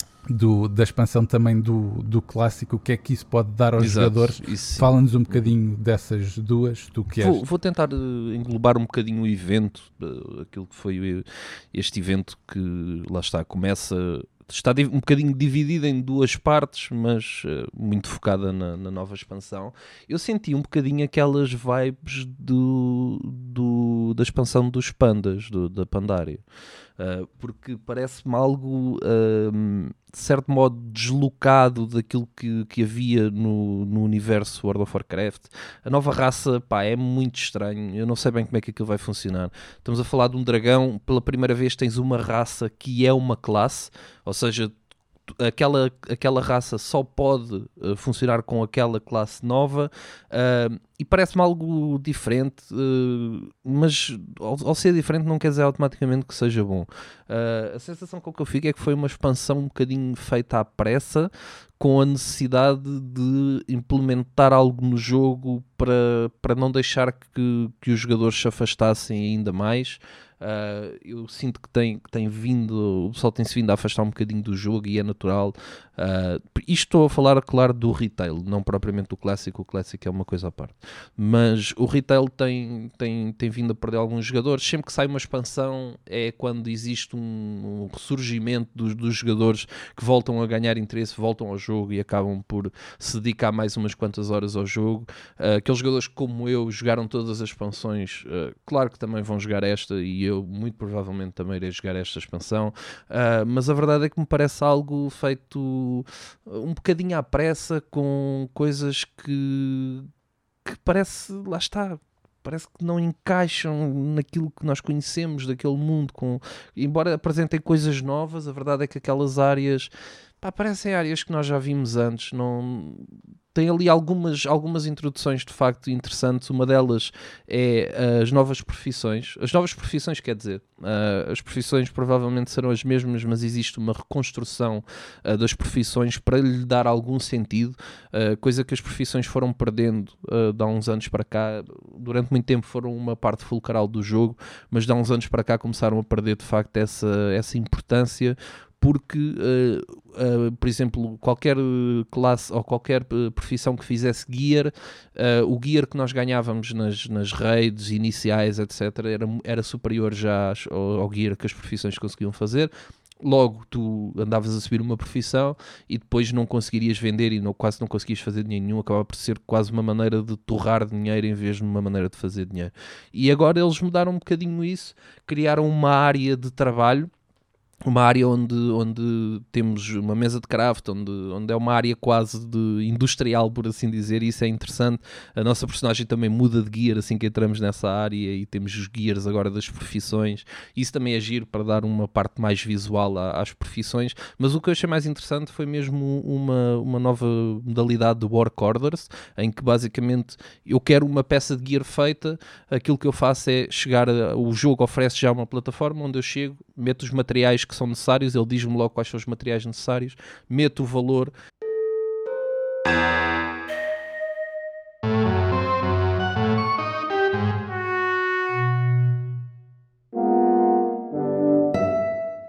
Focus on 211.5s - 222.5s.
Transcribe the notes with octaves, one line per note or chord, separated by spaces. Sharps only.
A4
A#4 C5
E2 G#6 E7
D#5
A2
F#2
C4
F#2
F#5
A2
C#6
D#4
G4
G#2
F#4
B2
G#3 A#3 B3 F4
G2 D3 B3 D4
E5